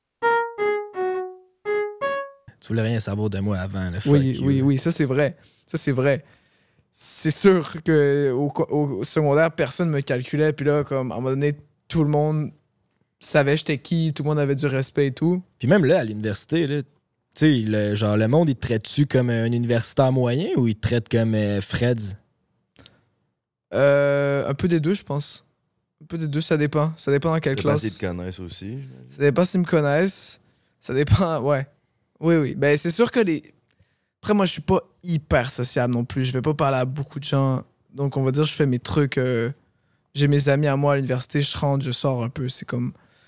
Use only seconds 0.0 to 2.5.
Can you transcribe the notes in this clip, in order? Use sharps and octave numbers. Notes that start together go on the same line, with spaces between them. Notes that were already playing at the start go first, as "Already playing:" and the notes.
A#4
G#4
F#4
G#4
C#5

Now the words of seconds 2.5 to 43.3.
tu voulais rien savoir de moi avant, là, fuck Oui, you. oui, oui, ça c'est vrai. Ça c'est vrai. C'est sûr que au, co- au secondaire, personne me calculait. Puis là, comme à un moment donné, tout le monde savait j'étais qui, tout le monde avait du respect et tout. Puis même là, à l'université, là, tu sais, le, genre, le monde, il te traite-tu comme un universitaire moyen ou il te traite comme euh, Freds? Euh, un peu des deux, je pense. Un peu des deux, ça dépend. Ça dépend dans quelle Dépend classe. s'ils te connaissent aussi. Ça dépend s'ils me connaissent. Ça dépend, ouais. Oui, oui. Ben, c'est sûr que les. Après, moi, je suis pas hyper sociable non plus. Je vais pas parler à beaucoup de gens. Donc, on va dire, je fais mes trucs. euh, J'ai mes amis à moi à l'université, je rentre, je sors un peu. C'est comme.